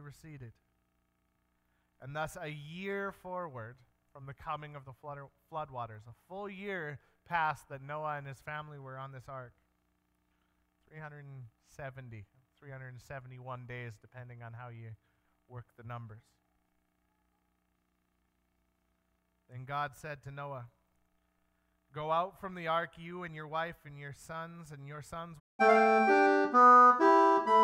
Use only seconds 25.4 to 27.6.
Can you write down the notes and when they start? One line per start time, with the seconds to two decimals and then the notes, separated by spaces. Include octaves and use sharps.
25.60 A3 G5
25.68 F5
25.75 G5
26.07 D4 G4
26.53 B3
26.99 E4 G4
27.46 A3 B5